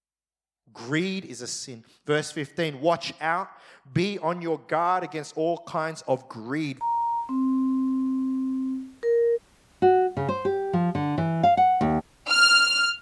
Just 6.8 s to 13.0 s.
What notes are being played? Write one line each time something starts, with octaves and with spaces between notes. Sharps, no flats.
A#5
C4
A#4
F#4
C#3
C5
G4
F3
D3
E3
F5
F#5
D#2
F6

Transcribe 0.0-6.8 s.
Greed is a sin. Verse 15, watch out, be on your guard against all kinds of greed.